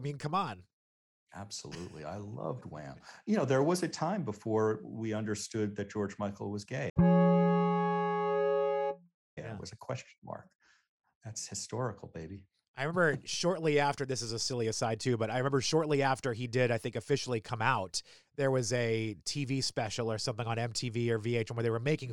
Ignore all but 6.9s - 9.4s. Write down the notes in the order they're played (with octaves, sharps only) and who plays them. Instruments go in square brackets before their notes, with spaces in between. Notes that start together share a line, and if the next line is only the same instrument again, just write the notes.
[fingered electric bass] F3 [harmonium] G#4 C#5